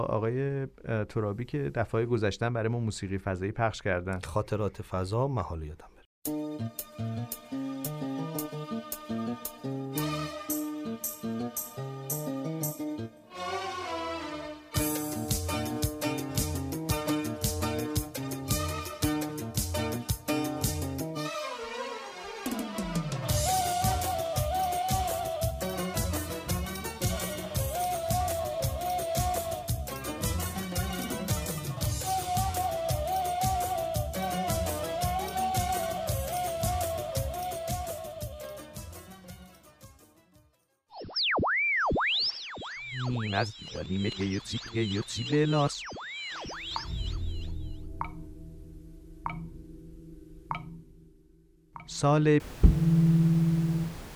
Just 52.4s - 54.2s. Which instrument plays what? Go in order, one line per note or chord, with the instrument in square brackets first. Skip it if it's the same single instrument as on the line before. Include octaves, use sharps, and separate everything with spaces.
[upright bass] D3 E3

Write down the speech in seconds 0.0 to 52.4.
آقای ترابی که دفعه گذشتن برای ما موسیقی فضایی پخش کردن. خاطرات فضا محال یادم بره. سال